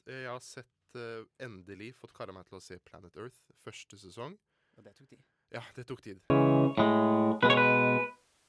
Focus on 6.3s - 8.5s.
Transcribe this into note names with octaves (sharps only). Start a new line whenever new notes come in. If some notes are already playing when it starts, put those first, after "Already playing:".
Already playing: C#3 E3 G#3 C#5
A2 G#3
B2 G#3 B4
C#5
B4